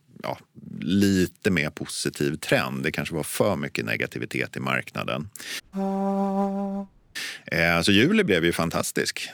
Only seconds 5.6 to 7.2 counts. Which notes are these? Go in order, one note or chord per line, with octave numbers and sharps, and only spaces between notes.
G3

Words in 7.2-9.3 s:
Eh, så juli blev ju fantastisk.